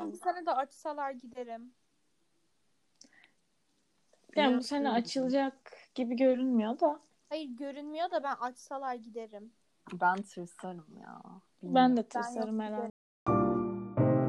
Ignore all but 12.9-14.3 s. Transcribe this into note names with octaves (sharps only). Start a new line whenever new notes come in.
C2 A#2 G3 D4 F4 D6
C3 D#3 A3 C4 D#4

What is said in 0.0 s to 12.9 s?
Ben bu sene de açsalar giderim. Yani bu sene açılacak gibi görünmüyor da. Hayır görünmüyor da ben açsalar giderim. Ben tırsarım ya. Ben de yok tırsarım herhalde.